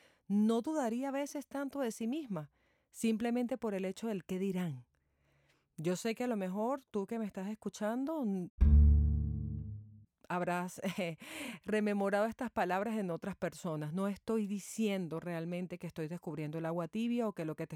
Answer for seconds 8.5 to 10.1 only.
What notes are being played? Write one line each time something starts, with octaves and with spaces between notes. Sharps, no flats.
D2 G#2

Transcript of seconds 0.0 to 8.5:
no dudaría a veces tanto de sí misma, simplemente por el hecho del qué dirán. Yo sé que a lo mejor tú que me estás escuchando